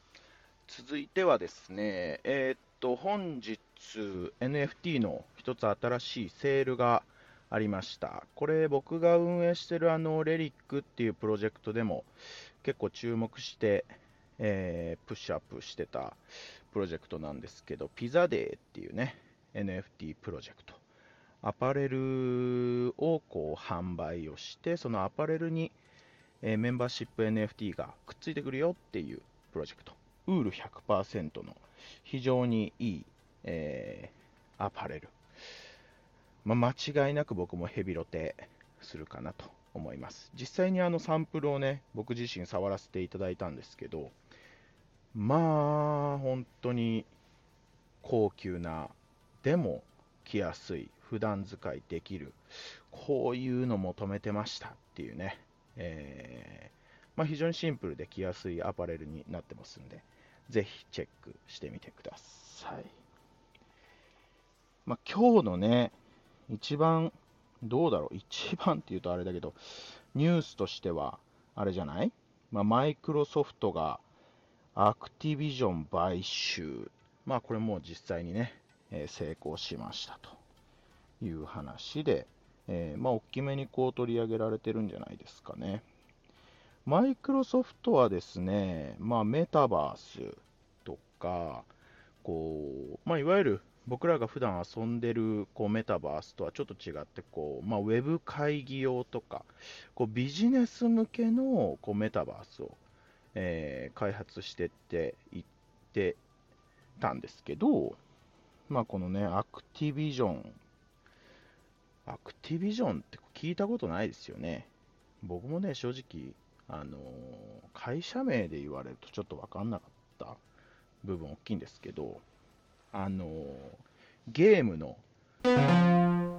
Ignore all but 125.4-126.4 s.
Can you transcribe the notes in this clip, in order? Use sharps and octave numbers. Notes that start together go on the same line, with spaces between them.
B3
C#3
F3